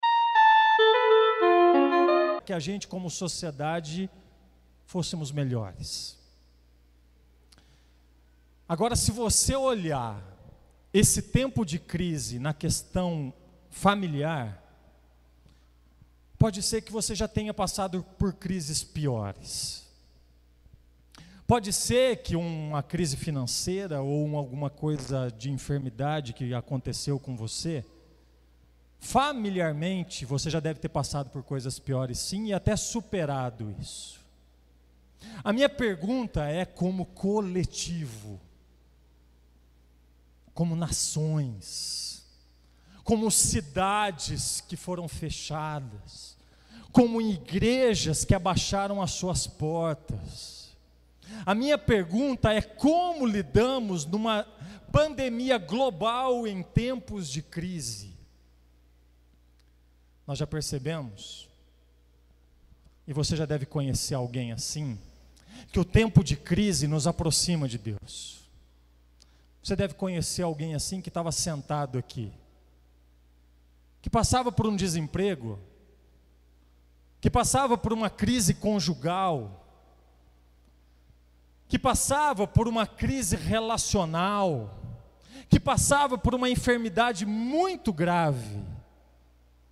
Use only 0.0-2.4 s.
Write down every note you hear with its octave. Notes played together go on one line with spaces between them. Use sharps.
A#5
A5
A4
B4
A4
F4
C#4
F4
D#5